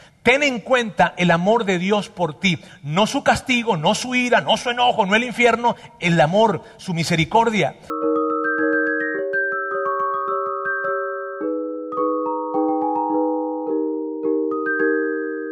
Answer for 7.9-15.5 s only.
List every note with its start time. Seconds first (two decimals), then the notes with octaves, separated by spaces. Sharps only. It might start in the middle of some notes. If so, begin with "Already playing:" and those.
Already playing: D#4 A#4 C#5 C#6 D#6 E6
8.02 D#4 A#4 C#5
8.16 D#6
8.30 E6
8.44 G6
8.58 D#4 A#4 C#5 G#6
8.73 G6
8.87 G#6
9.00 A#6
9.14 G4 C#5
9.33 G6
9.52 E6
9.71 G4 C#5 D#6
9.85 C#6
10.00 C#6
10.14 D#6
10.28 G4 C#5 E6
10.46 D#6
10.65 G6
10.84 G4 C#5 E6
11.41 D#4 G#4 B4
11.92 D#6
11.97 D#4 G#4 B4 C#6
12.26 A#5
12.54 D#4 G#4 B4 G5
12.68 G5
12.82 G#5
12.96 A#5
13.10 D#4 G#4 B4
13.67 D#4 G4 A#4
14.23 D#4 G4 A#4
14.51 D#6
14.66 G6
14.79 D#4 G4 A#4 G#6